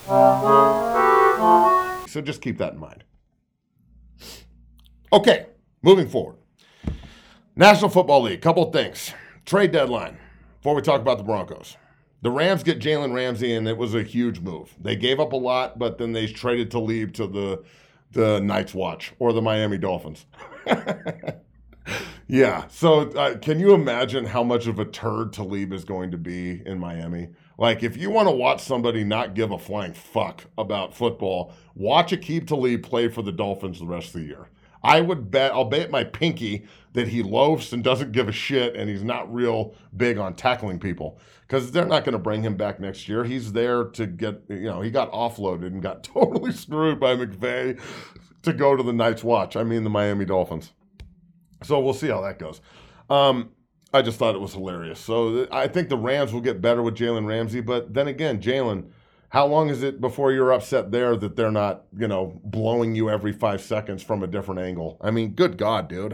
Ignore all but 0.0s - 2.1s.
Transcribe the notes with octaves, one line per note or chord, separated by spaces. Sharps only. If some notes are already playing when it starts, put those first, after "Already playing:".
C3 G3
C#3 A3 G#4
A#3
F#4 G4 A4 B4
F3 A3
F#4